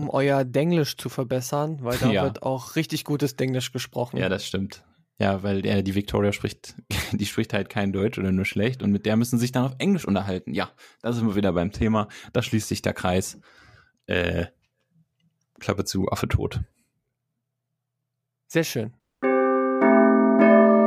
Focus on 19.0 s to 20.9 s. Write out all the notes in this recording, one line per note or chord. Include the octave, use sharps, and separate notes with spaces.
C4 G4 C5
A3 C4 D#4 G4
A3 D#4 G4 D5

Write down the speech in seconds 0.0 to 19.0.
um euer Denglisch zu verbessern, weil da Ja. wird auch richtig gutes Denglisch gesprochen. Ja, das stimmt. Ja, weil der, die Victoria spricht, die spricht halt kein Deutsch oder nur schlecht und mit der müssen sie sich dann auf Englisch unterhalten. Ja, da sind wir wieder beim Thema. Da schließt sich der Kreis. Äh, Klappe zu, Affe tot. Sehr schön.